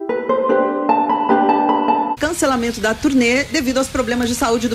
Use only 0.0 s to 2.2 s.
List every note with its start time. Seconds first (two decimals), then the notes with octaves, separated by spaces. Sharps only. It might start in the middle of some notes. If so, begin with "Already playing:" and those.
Already playing: E4 G4
0.09 B4
0.29 C5
0.49 D4 G4 B4 C5
0.89 A5
1.09 B5
1.29 D4 G4 B4 B5
1.49 A5
1.69 B5
1.88 A5